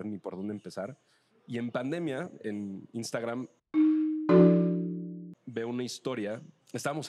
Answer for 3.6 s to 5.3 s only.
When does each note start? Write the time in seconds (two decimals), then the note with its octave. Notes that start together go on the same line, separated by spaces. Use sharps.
3.74 D#4
4.29 F3 D4 E4 F#4 A4 D5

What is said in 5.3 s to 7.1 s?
veo una historia. Estábamos